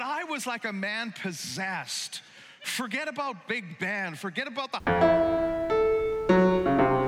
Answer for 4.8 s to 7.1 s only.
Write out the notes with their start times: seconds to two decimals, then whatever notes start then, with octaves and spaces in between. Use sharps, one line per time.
4.87 F2
5.01 E4
5.70 A4
6.29 F#3
6.66 C#3
6.79 C3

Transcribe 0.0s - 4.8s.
I was like a man possessed Forget about Big Ben. Forget about the